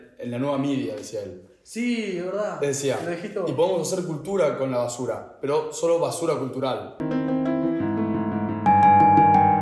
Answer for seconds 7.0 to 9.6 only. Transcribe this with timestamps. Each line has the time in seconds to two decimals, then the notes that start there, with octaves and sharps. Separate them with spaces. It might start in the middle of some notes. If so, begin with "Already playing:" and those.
Already playing: D#3 C4 E4
7.11 C4
7.28 C4
7.45 E4
7.63 E3
7.80 G#2
7.97 A3
8.14 G#2
8.32 G#2
8.49 G#2
8.66 G2 G#5
8.83 G2 G#5
9.00 D#3 G#5
9.17 D#3 G#5
9.34 G2 G5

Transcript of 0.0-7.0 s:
en la nueva media, decía él. Sí, es verdad. Decía, Lo y podemos hacer cultura con la basura, pero solo basura cultural.